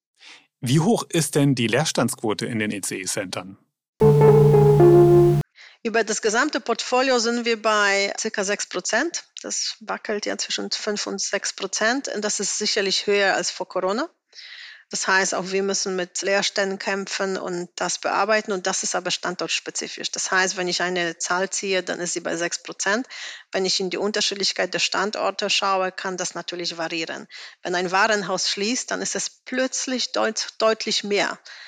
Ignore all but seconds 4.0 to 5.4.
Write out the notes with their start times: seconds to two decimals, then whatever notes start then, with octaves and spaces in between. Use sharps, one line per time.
4.01 D2 D3 G#3 A4
4.21 A4
4.28 G#4
4.54 G#4
4.80 F4